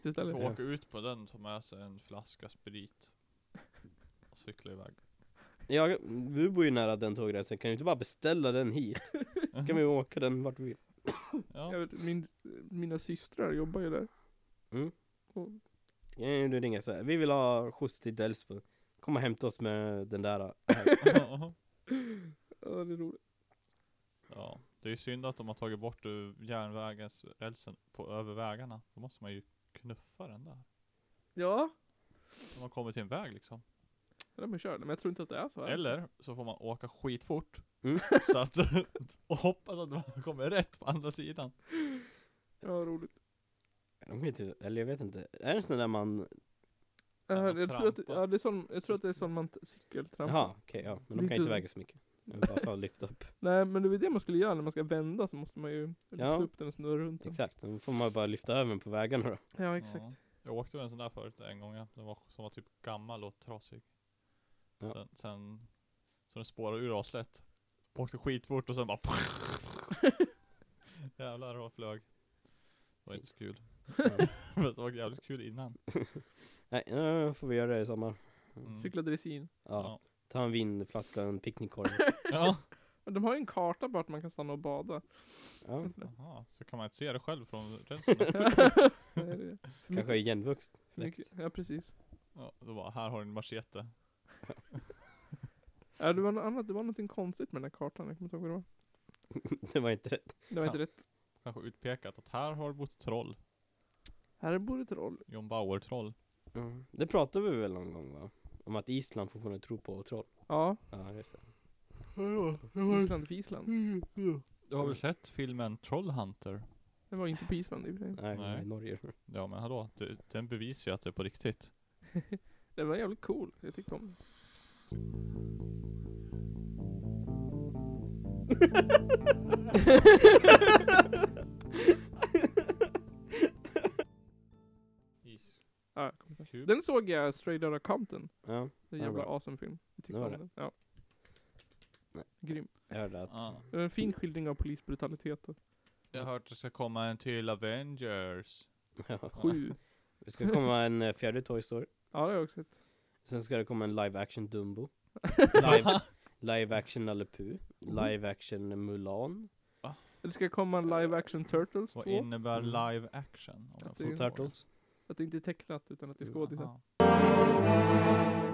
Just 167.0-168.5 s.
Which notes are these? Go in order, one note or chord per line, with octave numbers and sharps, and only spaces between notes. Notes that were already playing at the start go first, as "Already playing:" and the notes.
Already playing: F2 D3 G3 A#3
G#2 E3 A3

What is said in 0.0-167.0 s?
istället. får Ja. åka ut på den, ta med sig en flaska sprit. Och cykla iväg. Jag, du bor ju nära den tågrälsen, kan du inte bara beställa den hit? kan vi åka den vart vi vill? Ja. Jag vet, min, mina systrar jobbar ju där. Mm. Och, Ja, du ringer så här. vi vill ha skjuts till Delsbo. Kom och hämta oss med den där. Ja, det är roligt. ja. Det är ju synd att de har tagit bort eh, järnvägens rälsen på över vägarna. Då måste man ju knuffa den där. Ja, Om man kommer till en väg liksom. de är körda, men jag tror inte att det är så här. Eller så får man åka skitfort. Mm. Så att, och hoppas att man kommer rätt på andra sidan. Ja, roligt. De kan inte, eller jag vet inte. Är det sån där man... Ja, Ja, jag, tror att, ja, det är sån, jag tror att det är sån man cykeltrampar. Jaha, okej ja. Men de kan inte väga så mycket. Jag bara för att lyfta upp. Nej, men det är det man skulle göra när man ska vända så måste man ju lyfta Ja. upp den och snurra runt den. Exakt, då får man bara lyfta över den på vägarna då. Ja, exakt. Ja. Jag åkte med en sån där förut en gång. ja. Den var, som var typ gammal och trasig. Ja. Sen, sen så den spårade ur aslätt. Åkte skitfort och sen bara Jävlar vad flög. Det var inte så kul. Men det var jävligt kul innan. Nej, nu får vi göra det i sommar. Mm. Cykla dressin. Ja. Ta en vinflaska och en picknickkorg. Ja. Men de har ju en karta vart man kan stanna och bada. Ja, Jaha, så kan man inte se det själv från rälsen? Nej, det är för kanske mycket- för mycket- Ja, precis. Ja, då bara, här har du en machete. Ja, det var något annat, det var någonting konstigt med den här kartan, jag kommer inte ihåg vad det var. det var inte rätt. Det var inte Ja. rätt. Kanske utpekat att här har bott troll. Här bor ett troll. John Bauer-troll. Mm. Det pratade vi väl någon gång va? Om att Island fortfarande tror på troll. Ja, Ja, just det. Island för Island. Du har väl sett filmen Trollhunter? Det var inte på Island i och för sig. Nej, Nej. Nej. i Norge. Ja men hallå, det, den bevisar ju att det är på riktigt. Den var jävligt cool, jag tyckte om den. Kul. den såg jag Straight Outta Compton. Ja, Det är en jävla bra. awesome film. Jag tyckte Det var om den. Ja. Nej. Grym. jag hörde att... Ja. Det är en fin skildring av polisbrutalitet. Jag har hört att det ska komma en till Avengers. Ja. Sju. Det ska komma en eh, fjärde Toy Story. Ja, det har jag också sett. Sen ska det komma en live action Dumbo. Live, live action Nalle Puh. Live action Mulan. Det ska komma en live action Turtles 2. Vad innebär Mm. live action? Som? Turtles. Att det inte är tecknat utan att det är skådisar.